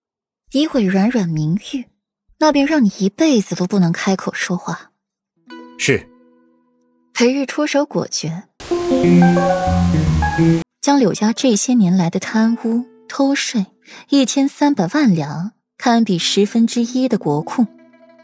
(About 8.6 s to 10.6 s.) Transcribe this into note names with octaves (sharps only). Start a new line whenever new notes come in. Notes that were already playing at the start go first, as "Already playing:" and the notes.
F4
C4
F3
G5
C#5
F#5
F2
D#3
D#2
G#5
E3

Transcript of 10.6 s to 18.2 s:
将柳家这些年来的贪污、偷税一千三百万两，堪比十分之一的国库，